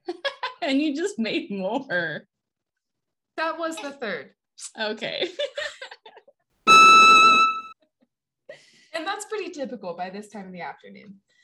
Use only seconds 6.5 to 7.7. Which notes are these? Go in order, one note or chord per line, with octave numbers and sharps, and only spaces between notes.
E6